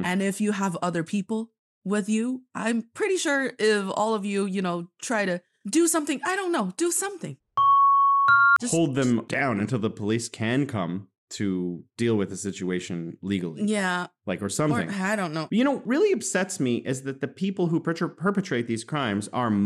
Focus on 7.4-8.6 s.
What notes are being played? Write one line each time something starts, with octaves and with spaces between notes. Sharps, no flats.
C#6
F6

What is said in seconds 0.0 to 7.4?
And if you have other people with you. I'm pretty sure if all of you, you know, try to do something, I don't know, do something.